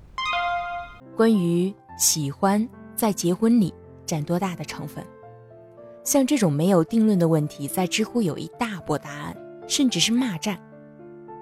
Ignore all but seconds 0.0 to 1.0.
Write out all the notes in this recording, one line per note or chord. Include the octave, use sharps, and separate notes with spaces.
C6
D#6
F5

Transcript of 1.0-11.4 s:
关于喜欢在结婚里占多大的成分。像这种没有定论的问题，在知乎有一大波答案，甚至是骂战。